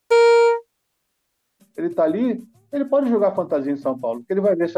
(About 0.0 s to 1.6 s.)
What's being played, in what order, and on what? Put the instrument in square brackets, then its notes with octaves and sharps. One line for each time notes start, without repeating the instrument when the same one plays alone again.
[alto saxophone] A#4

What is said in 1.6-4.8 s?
ele está ali, ele pode jogar fantasia em São Paulo, porque ele vai ver se